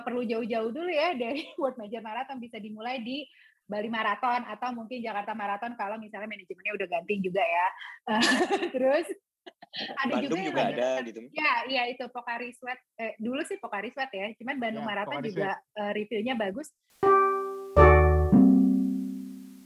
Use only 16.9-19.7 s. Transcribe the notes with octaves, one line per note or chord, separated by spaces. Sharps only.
G4
D#2 F#4 A4 D5
G3 A#3 C4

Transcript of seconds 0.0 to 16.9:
perlu jauh-jauh dulu ya dari World Major Marathon bisa dimulai di Bali Marathon atau mungkin Jakarta Marathon kalau misalnya manajemennya udah ganti juga ya. terus ada Bandung juga, juga ada gitu. Ya, iya itu Pokari Sweat. Eh, dulu sih Pokari Sweat ya, cuman Bandung ya, Marathon juga uh, reviewnya bagus